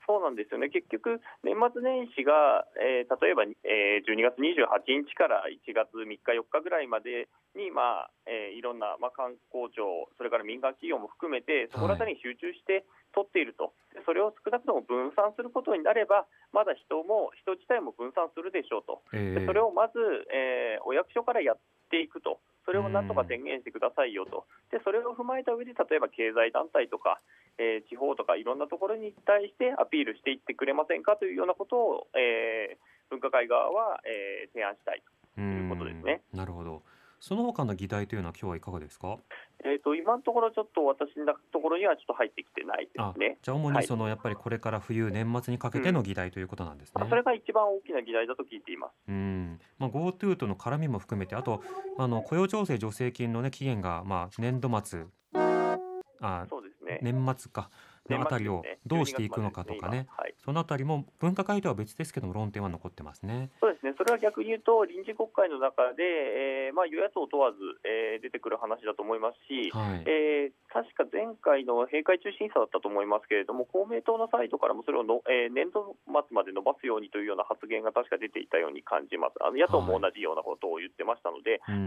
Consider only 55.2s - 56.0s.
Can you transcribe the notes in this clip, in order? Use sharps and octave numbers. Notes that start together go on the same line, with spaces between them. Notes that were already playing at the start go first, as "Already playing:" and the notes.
F3 A#3 D#4 F#4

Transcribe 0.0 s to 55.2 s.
そうなんですよね、結局、年末年始が、えー例えば、えー12月28日から1月3日、4日ぐらいまでに、まあえーいろんな、まあ、観光庁、それから民間企業も含めて、そこら辺に集中して取っていると、でそれを少なくとも分散することになれば、まだ人も、人自体も分散するでしょうと、えでそれをまず、えーお役所からやっていくと、それをなんとか宣言してくださいよと、でそれを踏まえた上で、例えば経済団体とか、えー地方とかいろんなところに対してアピールしていってくれませんかというようなことを、えー分科会側は、えー提案したいということですね。なるほど。その他の議題というのは今日はいかがですか？えー、と今のところ、ちょっと私のところにはちょっと入ってきてないであすね。じゃあ主はいにそのやっぱりこれから冬年末にかけての議題ということなんですね。まあそれが一番大きな議題だと聞いています。うん、まあ GoTo との絡みも含めて、あと あの雇用調整助成金のね期限がまあ年度末、